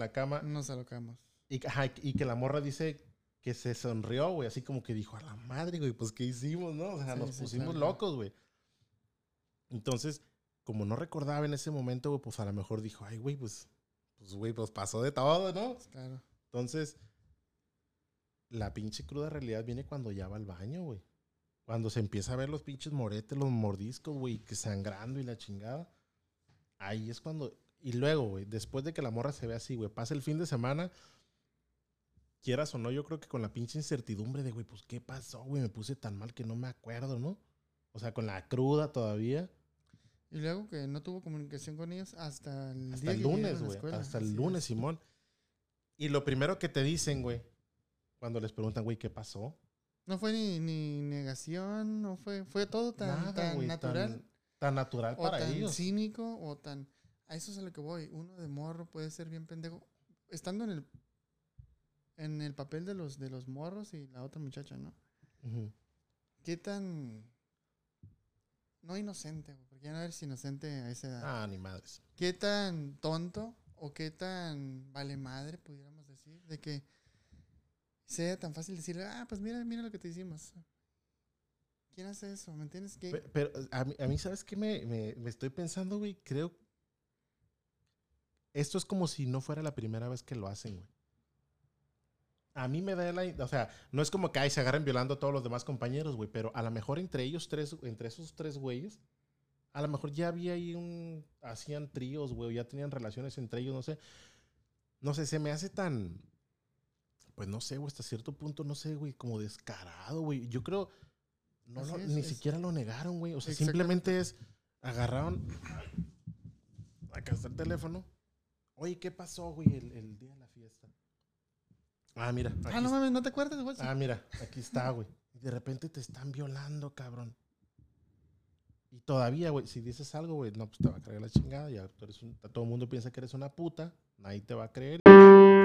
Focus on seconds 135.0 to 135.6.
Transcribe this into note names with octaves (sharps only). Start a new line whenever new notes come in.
G3